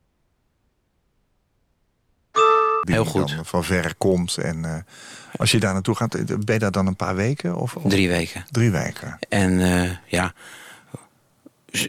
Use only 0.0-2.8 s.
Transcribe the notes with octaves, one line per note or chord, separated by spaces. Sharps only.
A4 D6 D#6 E7